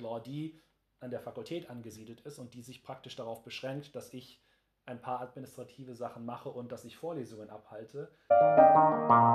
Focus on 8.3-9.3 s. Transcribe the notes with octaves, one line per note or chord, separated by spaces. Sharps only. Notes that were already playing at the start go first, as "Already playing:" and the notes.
Already playing: D5 F5
D#3
D4 D#5 G5
D#3
A#3
A#2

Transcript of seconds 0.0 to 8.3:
Law, die an der Fakultät angesiedelt ist und die sich praktisch darauf beschränkt, dass ich ein paar administrative Sachen mache und dass ich Vorlesungen abhalte,